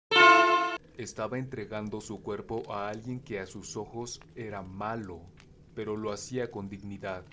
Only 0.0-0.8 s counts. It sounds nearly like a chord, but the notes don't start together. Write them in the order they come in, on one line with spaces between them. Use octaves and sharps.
A4 F4 E4